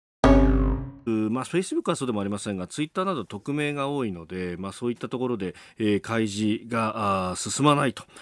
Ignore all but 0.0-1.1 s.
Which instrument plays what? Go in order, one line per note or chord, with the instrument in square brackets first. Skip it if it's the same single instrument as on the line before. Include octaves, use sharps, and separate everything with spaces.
[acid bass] G1 [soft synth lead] C3 [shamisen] C#4 C#5